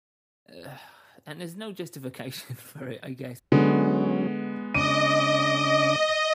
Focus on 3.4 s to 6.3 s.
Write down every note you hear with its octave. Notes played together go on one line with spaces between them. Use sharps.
D3 F#3 G#3 B3 C#4
C#3 D4 D#5 D6 D#7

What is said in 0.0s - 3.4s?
Uh, and there's no justification for it, I guess.